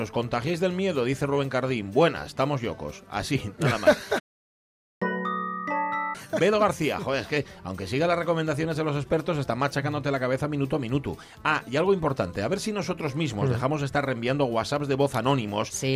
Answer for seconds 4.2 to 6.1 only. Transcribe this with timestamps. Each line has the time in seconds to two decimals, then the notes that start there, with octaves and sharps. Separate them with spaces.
5.02 F#3 A3 B4 A#6
5.25 D6 D#6
5.68 D4 C#5 A5 B6
5.92 E6 B6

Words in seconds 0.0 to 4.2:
¿Os contagiáis del miedo? Dice Rubén Cardín, buenas, estamos yocos, así, nada más.